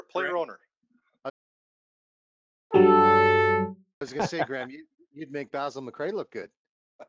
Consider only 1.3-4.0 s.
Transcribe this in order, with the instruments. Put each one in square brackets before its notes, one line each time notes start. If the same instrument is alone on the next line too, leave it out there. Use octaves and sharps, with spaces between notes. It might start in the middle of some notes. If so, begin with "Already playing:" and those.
[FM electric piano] G2 F#3 G3 [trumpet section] A4